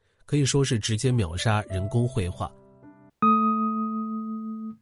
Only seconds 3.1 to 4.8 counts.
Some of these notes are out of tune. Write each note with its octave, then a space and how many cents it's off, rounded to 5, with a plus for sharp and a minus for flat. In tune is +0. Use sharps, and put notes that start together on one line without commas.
A3 +0 D#6 +10